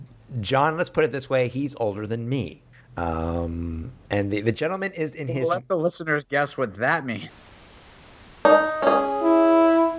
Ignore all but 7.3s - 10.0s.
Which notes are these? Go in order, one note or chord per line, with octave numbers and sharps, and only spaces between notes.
D#4
C#4 G#4
E4